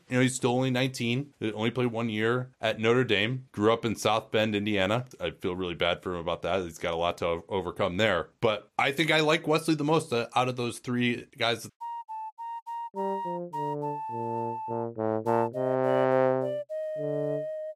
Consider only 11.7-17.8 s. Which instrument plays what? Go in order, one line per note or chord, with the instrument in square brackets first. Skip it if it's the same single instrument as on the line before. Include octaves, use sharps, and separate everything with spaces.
[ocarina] A#5
A5
A#5
A#5
[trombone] G3 [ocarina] A#5
[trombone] F3
[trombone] D3 [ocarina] A#5
[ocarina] A5
[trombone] A#2
A#2
A2
[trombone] A#2 [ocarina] A5
[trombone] C3 [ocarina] D#5
[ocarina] D5
C5
D5
D#5
[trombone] D3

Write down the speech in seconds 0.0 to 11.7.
You know, he's still only 19. Only played one year at Notre Dame. Grew up in South Bend, Indiana. I feel really bad for him about that. He's got a lot to overcome there. But I think I like Wesley the most uh, out of those three guys that